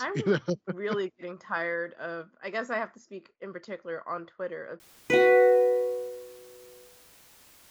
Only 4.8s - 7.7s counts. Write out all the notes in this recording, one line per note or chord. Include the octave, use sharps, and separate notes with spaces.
F#4 B4